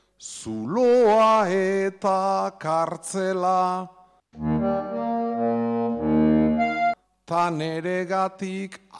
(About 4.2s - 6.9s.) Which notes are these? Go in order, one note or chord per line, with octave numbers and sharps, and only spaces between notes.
D#2
G3
A#3
A#2
D#2
F5